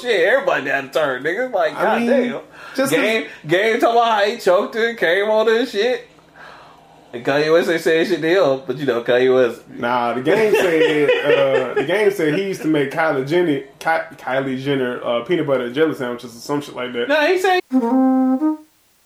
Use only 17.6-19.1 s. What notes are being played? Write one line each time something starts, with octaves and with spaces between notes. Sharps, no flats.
C4
A#3
C4
D#4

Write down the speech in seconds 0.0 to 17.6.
Shit, everybody down turn, nigga. Like, I mean, goddamn. just game, game talking about how he choked it, came on this shit. And Kanye West ain't saying shit to him, but you know, Kanye West. Nah, the game said uh, the game said he used to make Kylie Jenner, Ky- Kylie Jenner uh, peanut butter and jelly sandwiches or some shit like that. No, he said